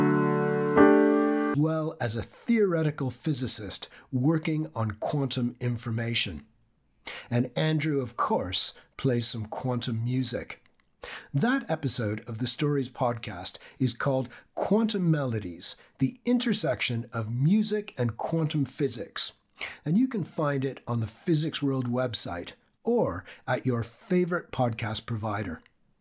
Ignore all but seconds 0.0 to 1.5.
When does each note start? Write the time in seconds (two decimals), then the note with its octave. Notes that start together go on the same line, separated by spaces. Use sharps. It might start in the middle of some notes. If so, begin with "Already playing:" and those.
Already playing: D3 F#3 A3
0.76 A3 D4 G4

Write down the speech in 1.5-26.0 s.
well as a theoretical physicist working on quantum information. And Andrew, of course, plays some quantum music. That episode of the Stories podcast is called Quantum Melodies The Intersection of Music and Quantum Physics. And you can find it on the Physics World website or at your favorite podcast provider.